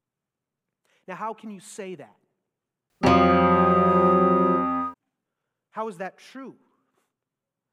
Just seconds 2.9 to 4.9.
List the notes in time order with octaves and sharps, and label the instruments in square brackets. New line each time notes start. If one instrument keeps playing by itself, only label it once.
[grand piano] F2 [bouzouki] F3 G4 [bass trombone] F#3 [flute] D#6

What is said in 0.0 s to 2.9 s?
Now, how can you say that?